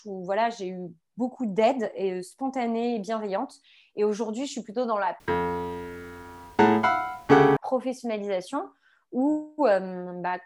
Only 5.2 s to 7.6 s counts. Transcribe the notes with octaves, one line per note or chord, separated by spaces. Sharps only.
F2
A2 G#4 F#5 A5 A#5
F5 F#5 B5 E6
D2 C#3 A3 G4 A4 F#5